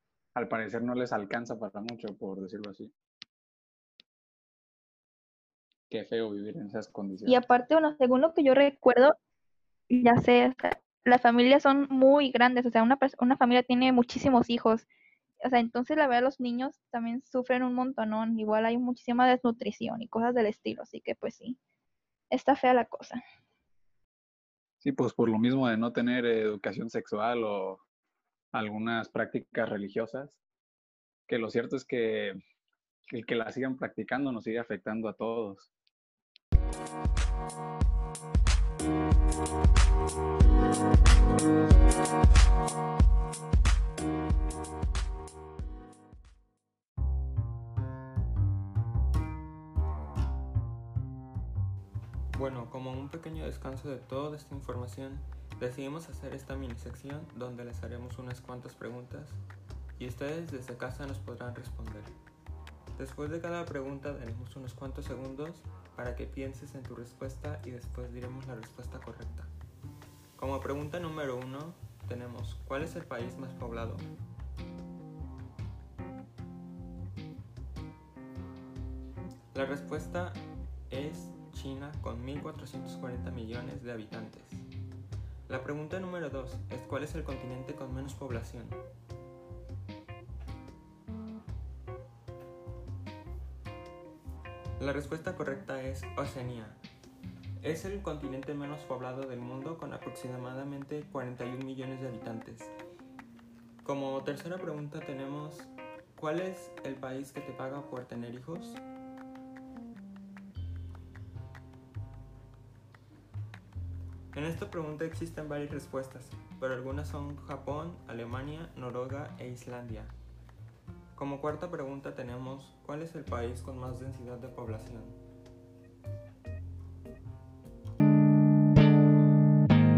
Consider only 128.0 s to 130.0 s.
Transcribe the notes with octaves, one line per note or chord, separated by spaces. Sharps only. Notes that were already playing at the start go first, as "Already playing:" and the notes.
Already playing: D3 G#3 D4
D3 G#3 D4
G#2 D#3 A#3